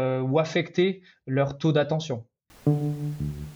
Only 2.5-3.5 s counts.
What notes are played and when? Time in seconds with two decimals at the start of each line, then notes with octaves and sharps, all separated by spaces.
2.67 D3
3.20 D2